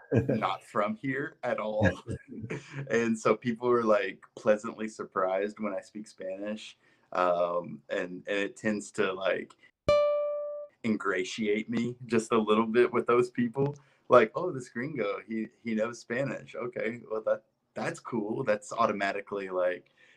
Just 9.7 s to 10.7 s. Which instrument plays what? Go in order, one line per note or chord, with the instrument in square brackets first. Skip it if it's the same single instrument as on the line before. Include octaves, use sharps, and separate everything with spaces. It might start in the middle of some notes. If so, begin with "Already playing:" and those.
[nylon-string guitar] D5